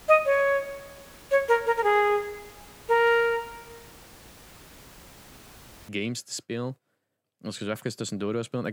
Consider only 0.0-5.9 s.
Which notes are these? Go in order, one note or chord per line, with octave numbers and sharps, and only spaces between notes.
D#5
C#5
C#5
A#4
A#4
A#4
G#4
A#4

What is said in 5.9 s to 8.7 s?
games te spelen. Als je zo even tussendoor wil spelen. Ik